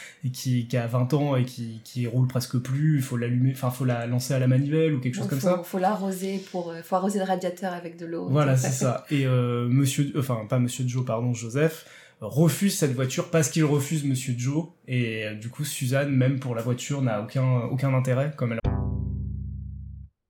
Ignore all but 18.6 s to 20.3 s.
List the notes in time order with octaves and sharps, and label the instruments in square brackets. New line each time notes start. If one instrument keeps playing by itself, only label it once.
[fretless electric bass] C#2 G2 B2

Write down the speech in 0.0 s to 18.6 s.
et qui, qui a 20 ans et qui, qui roule presque plus. Il faut l'allumer, enfin, faut la lancer à la manivelle ou quelque chose Donc, comme faut, ça. Faut l'arroser pour, faut arroser le radiateur avec de l'eau. Voilà, c'est ça. Et euh, Monsieur, enfin pas Monsieur Joe, pardon, Joseph refuse cette voiture parce qu'il refuse Monsieur Joe. Et euh, du coup, Suzanne, même pour la voiture, n'a aucun aucun intérêt, comme elle